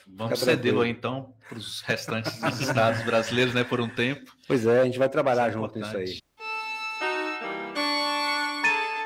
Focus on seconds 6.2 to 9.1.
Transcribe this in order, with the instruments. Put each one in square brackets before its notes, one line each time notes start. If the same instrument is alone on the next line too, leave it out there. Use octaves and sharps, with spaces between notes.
[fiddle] A4 E6
[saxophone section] D#4 F#4
E3 G3 A#3
[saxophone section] D4 [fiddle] C#6
[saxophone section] G#4 [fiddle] A4 [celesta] A#5 A6 D#7